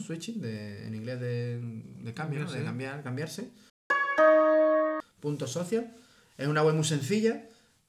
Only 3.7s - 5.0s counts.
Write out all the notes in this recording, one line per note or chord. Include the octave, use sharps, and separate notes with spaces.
C#5
D#4